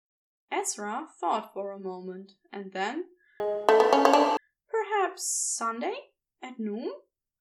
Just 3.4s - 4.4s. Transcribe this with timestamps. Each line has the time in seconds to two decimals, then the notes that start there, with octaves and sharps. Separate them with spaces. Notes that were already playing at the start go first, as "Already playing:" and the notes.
Already playing: G#3
3.69 A3
3.80 B3
3.93 C#4
4.05 C#4
4.13 D4